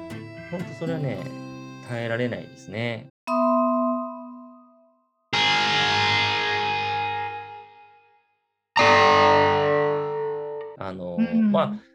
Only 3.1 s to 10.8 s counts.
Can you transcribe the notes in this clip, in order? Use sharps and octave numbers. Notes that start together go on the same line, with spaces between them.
B3 E5 C6 D#6
G#4 A#4
A4 D5 A#5